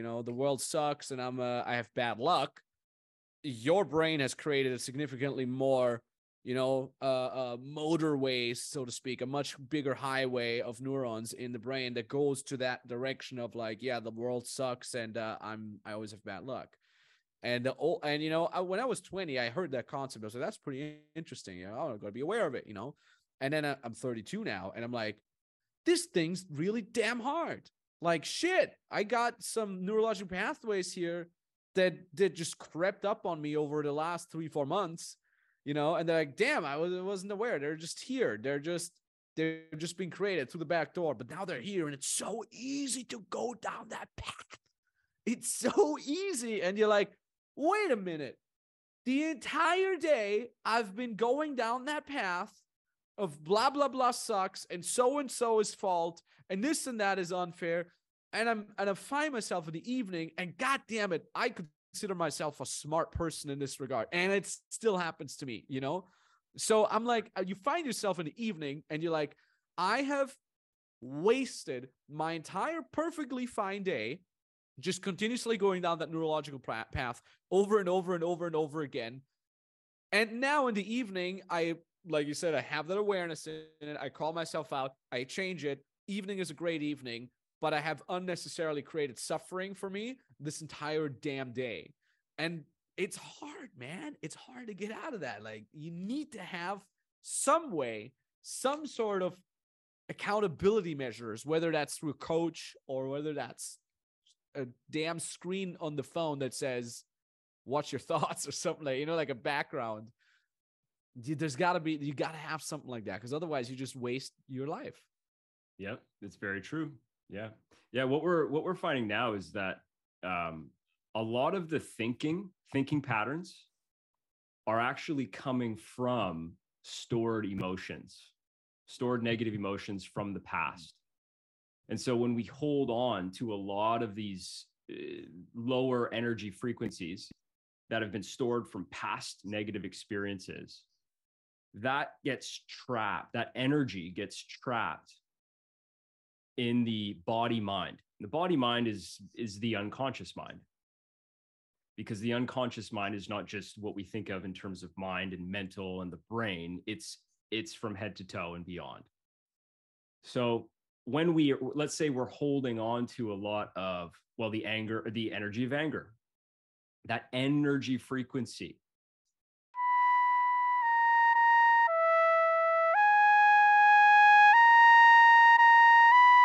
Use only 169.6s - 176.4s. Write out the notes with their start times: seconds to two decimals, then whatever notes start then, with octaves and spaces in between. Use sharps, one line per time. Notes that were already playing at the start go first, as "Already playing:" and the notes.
169.77 B5
170.82 A#5
171.35 A#5
171.89 E5
172.95 G#5
174.53 A#5
175.58 A#5
176.12 B5